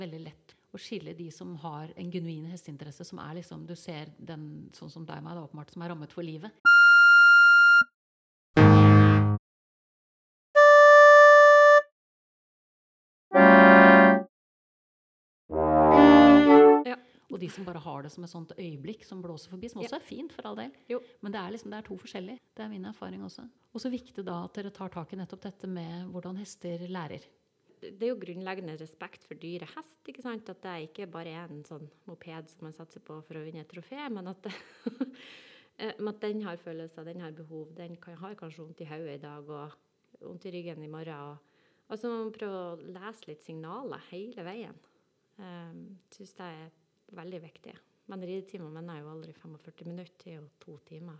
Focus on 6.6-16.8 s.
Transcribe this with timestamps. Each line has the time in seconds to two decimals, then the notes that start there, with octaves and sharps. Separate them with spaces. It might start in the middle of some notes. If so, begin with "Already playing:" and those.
6.66 F6
8.57 D#2 G#2 D#3
10.56 D5
13.34 F#3 G3 A3 C#4 F4 G4
15.52 D#2
15.93 D4
16.47 F#4 A4